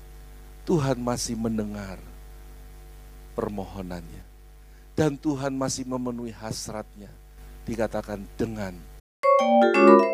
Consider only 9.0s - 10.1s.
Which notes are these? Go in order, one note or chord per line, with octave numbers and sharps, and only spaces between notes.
C5 C#5 C#6
A#3 D5 G5
F4 G4 A4
G#3 C#4 F4 F#4 C#5 D6
A#4 B5
C5 E5